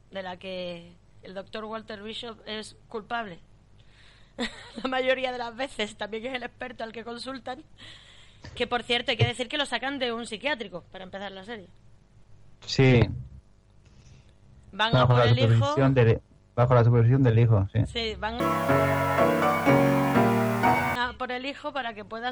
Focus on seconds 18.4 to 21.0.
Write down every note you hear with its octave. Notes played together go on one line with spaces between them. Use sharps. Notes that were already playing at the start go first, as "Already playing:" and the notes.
Already playing: G2 E3 A#3 E4 C#5 E5
F#1 F#2 C#3
G1 G2 E3 A#3 C#5 E5
D5 F#5
C#2 C#3 F#3 A#3 C#4
A#1 A#2 G3 A#3
F#1 E2 B2 F#5 A#5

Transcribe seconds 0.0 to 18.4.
de la que el doctor Walter Bishop es culpable. la mayoría de las veces también es el experto al que consultan. Que por cierto, hay que decir que lo sacan de un psiquiátrico para empezar la serie. Sí. Van a Bajo por la, el hijo. bajo la supervisión del hijo, sí. Sí, van